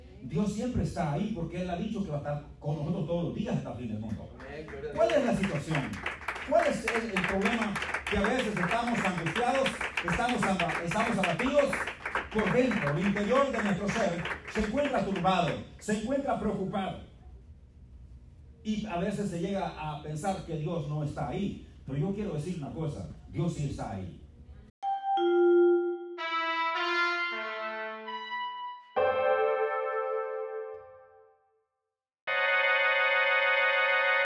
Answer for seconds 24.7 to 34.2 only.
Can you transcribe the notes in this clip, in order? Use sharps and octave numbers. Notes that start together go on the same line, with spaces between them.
G5
F4
E4
F4
A3
B5
A4 C5 D5 G5
C5 C#5 D#5 F#5 A5 A#5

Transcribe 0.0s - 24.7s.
Dios siempre está ahí porque Él ha dicho que va a estar con nosotros todos los días hasta el fin del mundo. ¿Cuál es la situación? ¿Cuál es el, problema que a veces estamos angustiados, estamos, estamos abatidos por dentro, el interior de nuestro ser se encuentra turbado, se encuentra preocupado? Y a veces se llega a pensar que Dios no está ahí. Pero yo quiero decir una cosa, Dios sí está ahí.